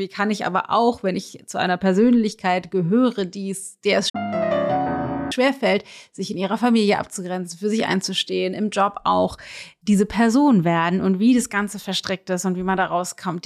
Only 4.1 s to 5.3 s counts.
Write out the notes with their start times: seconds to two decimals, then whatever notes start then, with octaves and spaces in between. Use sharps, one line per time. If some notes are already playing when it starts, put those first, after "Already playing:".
4.14 G#2 F5
4.33 F3 E5
4.42 D#5
4.51 C#4 D5
4.69 C#3 F#5
4.86 E2
5.04 C#3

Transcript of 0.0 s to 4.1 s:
Wie kann ich aber auch, wenn ich zu einer Persönlichkeit gehöre, die es, der es